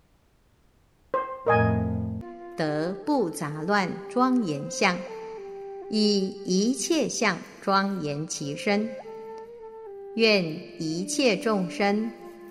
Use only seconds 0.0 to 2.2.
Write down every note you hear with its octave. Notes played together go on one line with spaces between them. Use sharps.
C5
F2 A2 A#4 D#5 G#5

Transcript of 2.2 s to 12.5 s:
得不杂乱庄严相，以一切相庄严其身。愿一切众生